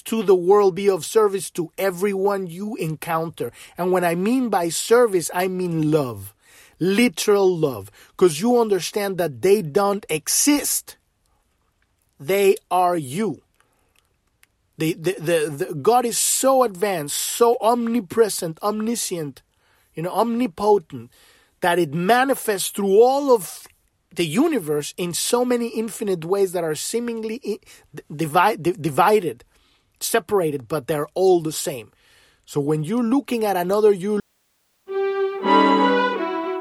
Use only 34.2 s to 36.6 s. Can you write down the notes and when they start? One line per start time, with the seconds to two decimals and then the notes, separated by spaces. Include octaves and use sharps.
34.90 G4
35.42 G3 C#4 D#4 A4 B5
35.85 B4
36.16 E4 F#4